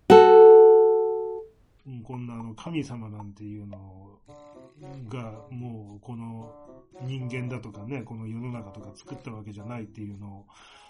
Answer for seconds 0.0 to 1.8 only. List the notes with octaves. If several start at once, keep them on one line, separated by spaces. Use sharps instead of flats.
F#4 A4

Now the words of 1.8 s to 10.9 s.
こんなあの神様なんていうのが、もうこの人間だとかね、この世の中とか作ったわけじゃないっていうのを、